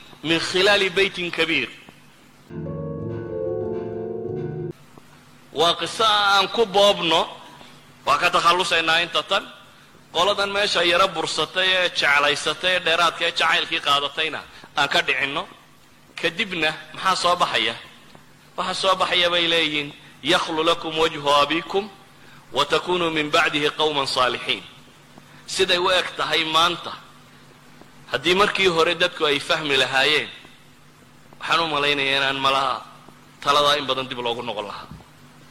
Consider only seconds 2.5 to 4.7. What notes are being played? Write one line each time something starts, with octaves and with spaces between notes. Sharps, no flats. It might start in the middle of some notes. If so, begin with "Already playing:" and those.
Already playing: F2 D#3 A3
A#4 C#5
A2 F3 A3
A4 C5
F#4
A#2 F3 A3 F4 A4
F#4 A#4
C3 D#3 A3 F#4
F#4
F4